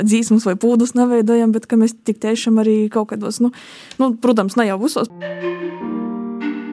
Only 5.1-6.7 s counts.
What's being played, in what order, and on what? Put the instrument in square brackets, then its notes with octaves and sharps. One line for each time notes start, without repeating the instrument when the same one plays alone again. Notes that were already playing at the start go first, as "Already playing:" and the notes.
Already playing: [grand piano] F3
[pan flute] D5
F4
D#4
[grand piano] G3 A#3
[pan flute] D4